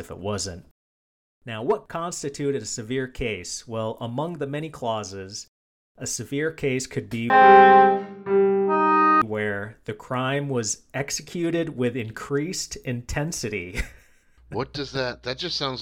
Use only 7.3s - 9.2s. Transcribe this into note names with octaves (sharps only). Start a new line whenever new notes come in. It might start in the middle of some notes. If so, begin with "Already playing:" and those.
Already playing: G#3 C4
G3
G3
D#4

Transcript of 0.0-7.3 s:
if it wasn't. Now, what constituted a severe case? Well, among the many clauses, a severe case could be